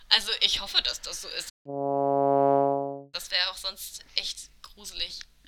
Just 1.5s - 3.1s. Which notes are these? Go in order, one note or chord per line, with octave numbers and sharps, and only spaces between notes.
C#3